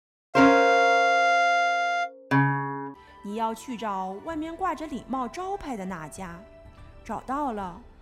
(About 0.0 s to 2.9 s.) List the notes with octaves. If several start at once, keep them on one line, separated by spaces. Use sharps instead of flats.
C#4 A#4 C5 F5
C#3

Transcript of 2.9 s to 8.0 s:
你要去找外面挂着礼帽招牌的那家。找到了，